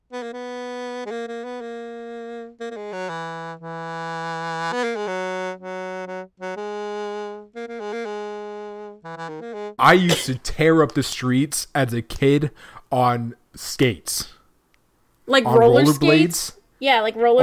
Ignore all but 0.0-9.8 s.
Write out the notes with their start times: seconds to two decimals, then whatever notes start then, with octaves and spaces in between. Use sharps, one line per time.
0.12 B3
0.22 A#3
0.33 B3
1.06 G#3
1.11 A#3
1.27 A#3
1.44 B3
1.61 A#3
2.60 A#3
2.70 A#3
2.77 G#3
2.93 F#3
3.09 E3
3.59 E3
4.72 B3
4.84 A#3
4.96 G#3
5.07 F#3
5.57 F#3
6.07 F#3
6.40 F#3
6.56 G#3
7.55 A#3
7.68 A#3
7.80 G#3
7.93 A#3
8.05 G#3
9.04 E3
9.16 E3
9.29 D#3
9.41 A#3
9.53 G#3